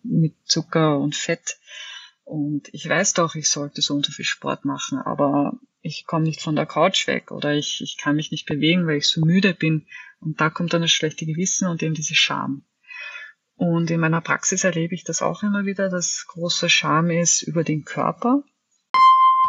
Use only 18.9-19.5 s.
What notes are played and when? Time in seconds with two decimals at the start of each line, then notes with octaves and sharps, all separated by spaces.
18.94 C6